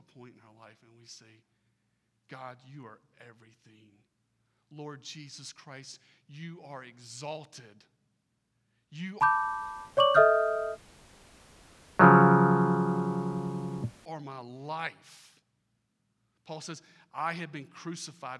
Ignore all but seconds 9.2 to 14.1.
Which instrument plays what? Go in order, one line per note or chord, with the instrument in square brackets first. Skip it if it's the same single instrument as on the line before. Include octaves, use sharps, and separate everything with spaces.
[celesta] A5 B5 D6 G6
C#5 D5 C#6 D6 F#7
A4 D#5 E5 D#6 F6 G6
[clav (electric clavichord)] C#3 F3 F#3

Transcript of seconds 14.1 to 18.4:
are my life. Paul says, I have been crucified